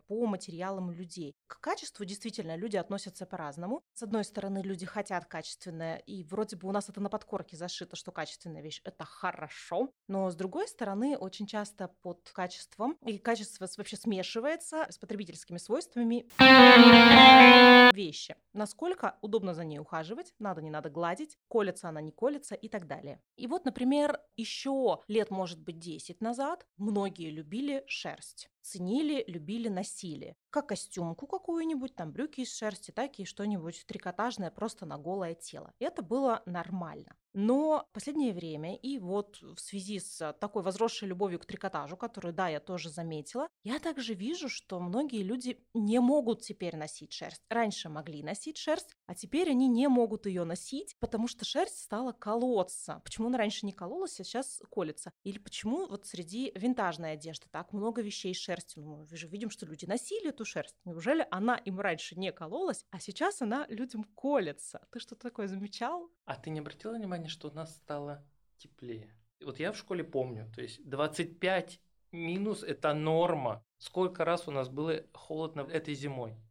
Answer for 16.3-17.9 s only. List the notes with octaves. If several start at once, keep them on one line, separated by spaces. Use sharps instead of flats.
C4
B3
A#3
A#3
C#4
C4
B3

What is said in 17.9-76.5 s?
вещи. Насколько удобно за ней ухаживать, надо, не надо гладить, колется она, не колется и так далее. И вот, например, еще лет, может быть, 10 назад многие любили шерсть. Ценили, любили, носили. Как костюмку какую-нибудь, там брюки из шерсти, так и что-нибудь трикотажное просто на голое тело. И это было нормально. Но в последнее время, и вот в связи с такой возросшей любовью к трикотажу, которую, да, я тоже заметила, я также вижу, что многие люди не могут теперь носить шерсть. Раньше могли носить шерсть, а теперь они не могут ее носить, потому что шерсть стала колоться. Почему она раньше не кололась, а сейчас колется? Или почему вот среди винтажной одежды так много вещей из шерсти. Ну, мы же видим, что люди носили эту шерсть. Неужели она им раньше не кололась, а сейчас она людям колется? Ты что-то такое замечал? А ты не обратила внимания, что у нас стало теплее? Вот я в школе помню, то есть 25 минус– это норма. Сколько раз у нас было холодно этой зимой?